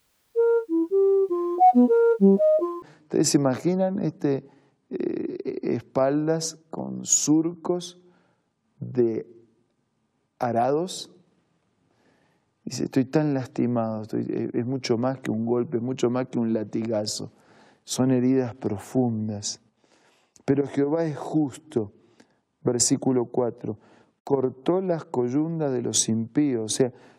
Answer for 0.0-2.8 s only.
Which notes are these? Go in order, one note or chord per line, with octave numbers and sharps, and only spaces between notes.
A#4
E4
G4
F4
F#5
B3
A#4
G3
D#5
F4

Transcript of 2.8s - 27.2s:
Ustedes se imaginan este, eh, espaldas con surcos de arados. Dice, estoy tan lastimado, eh, es mucho más que un golpe, mucho más que un latigazo. Son heridas profundas. Pero Jehová es justo. Versículo 4. Cortó las coyundas de los impíos, o sea,